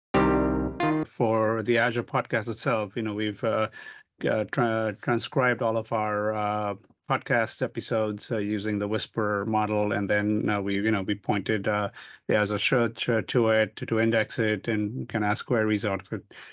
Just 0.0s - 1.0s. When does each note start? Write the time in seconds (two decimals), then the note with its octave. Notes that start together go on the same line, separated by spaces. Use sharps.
0.14 C2 C3 D#3 G3 C4 G4
0.80 D#3 F4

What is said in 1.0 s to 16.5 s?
for the Azure podcast itself. You know, we've uh, uh tra- transcribed all of our uh, podcast episodes uh, using the Whisper model, and then we, you know, we pointed the Azure search to it to, to index it and can ask queries out of it.